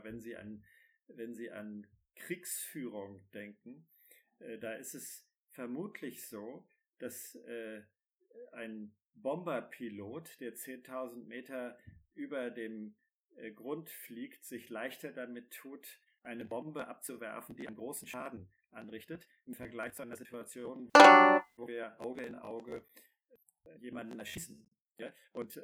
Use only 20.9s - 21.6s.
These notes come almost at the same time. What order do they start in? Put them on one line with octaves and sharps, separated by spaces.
D4 G3 F#3